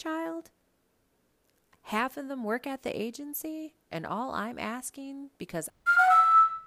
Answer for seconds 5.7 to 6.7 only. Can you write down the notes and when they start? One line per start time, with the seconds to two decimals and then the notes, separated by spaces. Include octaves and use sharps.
5.87 F6
5.98 F#5
6.10 E6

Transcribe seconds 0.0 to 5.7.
child? Half of them work at the agency, and all I'm asking, because